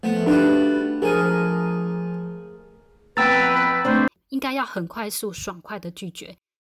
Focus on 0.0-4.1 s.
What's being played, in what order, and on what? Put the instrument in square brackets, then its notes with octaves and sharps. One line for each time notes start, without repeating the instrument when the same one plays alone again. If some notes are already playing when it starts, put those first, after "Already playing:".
[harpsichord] F3 B3 [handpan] A3
[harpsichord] G3 F4 F#4 [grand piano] D4 [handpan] B4
[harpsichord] F3 G#5 [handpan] G#4 A#4
[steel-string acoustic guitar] F2 B3 A#5 [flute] B4 [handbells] G5 E6 A6
[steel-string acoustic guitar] A3 C4 D4 [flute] C5